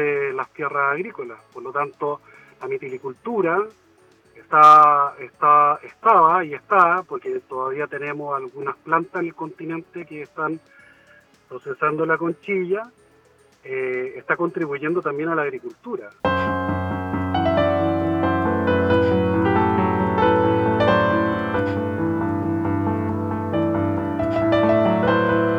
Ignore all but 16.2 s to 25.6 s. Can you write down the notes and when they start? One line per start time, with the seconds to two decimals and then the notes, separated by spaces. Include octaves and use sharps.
16.25 F#2 C5
16.47 F#2
16.68 F#2
16.91 F#2
17.13 F#2
17.34 E3 F#5
17.45 E5
17.57 F#2 D5
17.80 E3
18.01 E3
18.23 F#2 C5
18.45 A3 B4
18.67 F#2 B4
18.90 A2 B4
19.11 F#3
19.34 A2
19.45 G4
19.56 A3 A4
19.78 F#3
20.00 F#3
20.18 A4
20.22 A2 B4
20.44 A2
20.66 A3
20.80 D5
20.88 F#3 C5
21.10 A2
21.33 A2
21.54 G2 B4
21.77 A3
21.98 E3
22.21 G2
22.42 E3
22.65 G2
22.87 A3
23.09 G2
23.31 A3
23.52 E3 D5
23.74 G2
23.97 G2
24.19 A2 E5
24.36 E5
24.41 A2
24.52 D5
24.63 A3
24.69 E5
24.85 F#3 D5
25.03 B4
25.08 A2 C5
25.29 A2 B4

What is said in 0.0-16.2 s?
de las tierras agrícolas. Por lo tanto, la mitilicultura está, está, estaba y está, porque todavía tenemos algunas plantas en el continente que están procesando la conchilla, eh, está contribuyendo también a la agricultura.